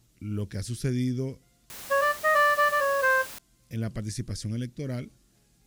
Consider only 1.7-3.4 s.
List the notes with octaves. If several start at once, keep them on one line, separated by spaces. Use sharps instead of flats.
C#5
D5
D#5
D5
D5
D5
C#5
C5